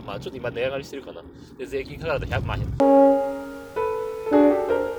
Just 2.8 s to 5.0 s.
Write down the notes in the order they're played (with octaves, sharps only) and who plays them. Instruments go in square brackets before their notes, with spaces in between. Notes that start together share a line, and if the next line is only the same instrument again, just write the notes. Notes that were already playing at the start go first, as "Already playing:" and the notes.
Already playing: [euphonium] C#4 [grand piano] G#4 A#4
[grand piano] A4 B4
A4
[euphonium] D4 [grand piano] F#4 G#4
[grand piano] G4 A4
A#4 C5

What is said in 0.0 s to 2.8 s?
まあちょっと今値上がりしてるかな。で、税金かかると100、まあ